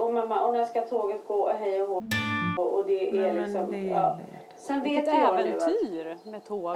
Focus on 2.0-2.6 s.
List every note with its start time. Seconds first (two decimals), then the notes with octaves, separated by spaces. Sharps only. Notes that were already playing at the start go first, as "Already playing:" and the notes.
Already playing: A3
2.11 G#2 D4
2.41 F3